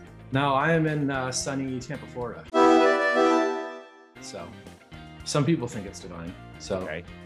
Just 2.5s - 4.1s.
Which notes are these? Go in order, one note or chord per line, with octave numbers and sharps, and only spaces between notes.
B3 E4 G4 E5
E5
B4
D5
D5
B3 E4 G4 E5
G5
A5